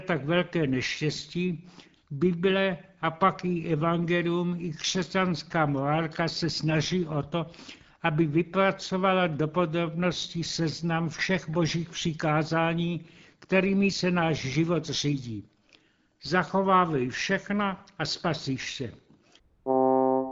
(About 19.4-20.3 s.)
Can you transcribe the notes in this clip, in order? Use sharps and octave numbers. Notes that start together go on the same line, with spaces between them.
C3